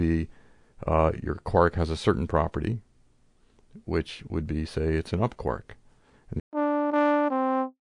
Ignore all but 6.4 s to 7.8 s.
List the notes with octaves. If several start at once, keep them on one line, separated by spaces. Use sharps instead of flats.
D4
D4
C4